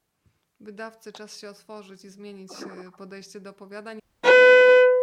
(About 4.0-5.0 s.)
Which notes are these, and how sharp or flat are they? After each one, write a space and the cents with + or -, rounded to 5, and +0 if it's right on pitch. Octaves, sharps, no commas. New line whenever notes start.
B4 +30